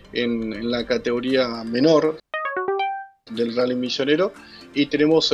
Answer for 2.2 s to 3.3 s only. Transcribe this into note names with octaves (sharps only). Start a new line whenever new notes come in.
D#5
C#5
F#4
G4
G5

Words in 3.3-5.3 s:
del Rally Millonero y tenemos,